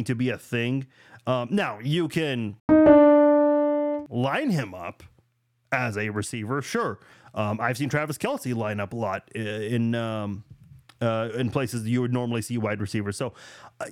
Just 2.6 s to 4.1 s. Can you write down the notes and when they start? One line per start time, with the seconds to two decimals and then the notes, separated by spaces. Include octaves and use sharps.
2.69 D#4
2.86 D4